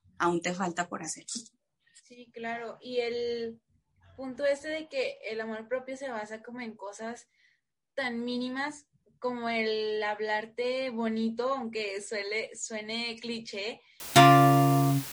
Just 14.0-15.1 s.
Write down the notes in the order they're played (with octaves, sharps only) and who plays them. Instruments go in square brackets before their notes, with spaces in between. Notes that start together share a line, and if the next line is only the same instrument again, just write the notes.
[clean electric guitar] C#3 [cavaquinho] F4 A#4 D5